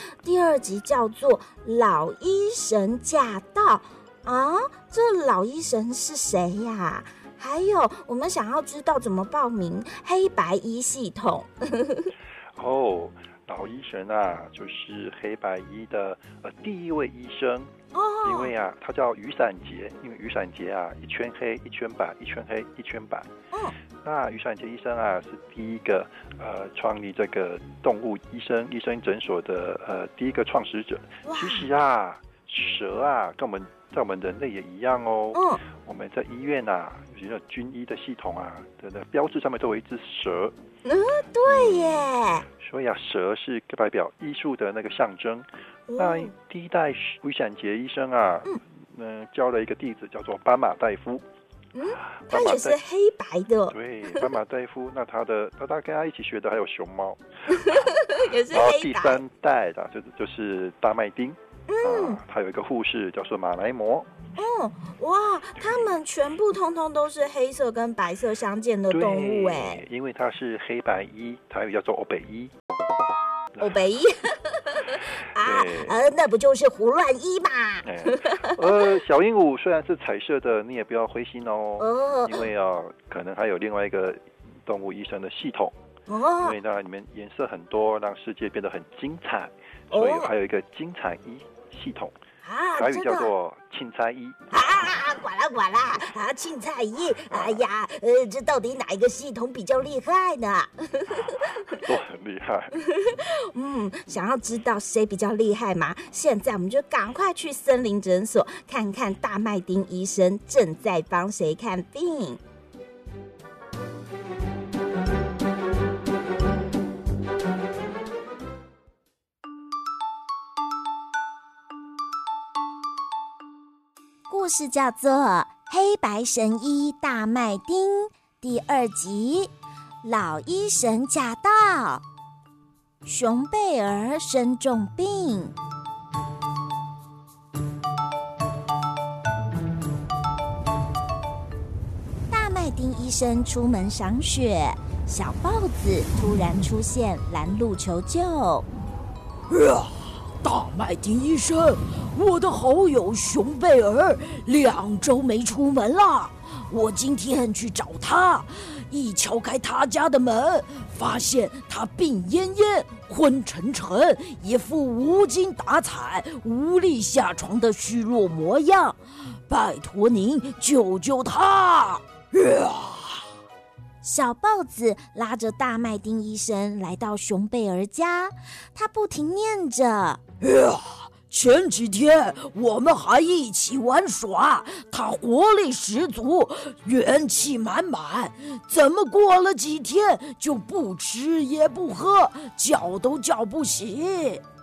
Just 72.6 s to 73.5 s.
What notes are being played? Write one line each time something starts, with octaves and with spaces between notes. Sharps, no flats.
C6
E5
A#5
D#6
G#5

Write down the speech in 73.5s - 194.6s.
欧北一，啊，呃，那不就是胡乱一嘛？呃，小鹦鹉虽然是彩色的，你也不要灰心哦，哦因为啊，可能还有另外一个动物医生的系统，哦，因为呢里面颜色很多，让世界变得很精彩，所以还有一个精彩一系统。啊，台语叫做凊彩医啊啊啊，管啦管啦啊，凊彩医，哎呀，呃，这到底哪一个系统比较厉害呢？都很厉害。嗯，想要知道谁比较厉害吗？现在我们就赶快去森林诊所看看大麦丁医生正在帮谁看病。事叫做《黑白神医大麦丁》第二集，老医神驾到，熊贝儿生重病。大麦丁医生出门赏雪，小豹子突然出现拦路求救。大麦迪医生。我的好友熊贝儿两周没出门了，我今天去找他，一敲开他家的门，发现他病恹恹、昏沉沉，一副无精打采、无力下床的虚弱模样。拜托您救救他！小豹子拉着大麦丁医生来到熊贝儿家，他不停念着呀。前几天我们还一起玩耍，他活力十足，元气满满。怎么过了几天就不吃也不喝，叫都叫不醒？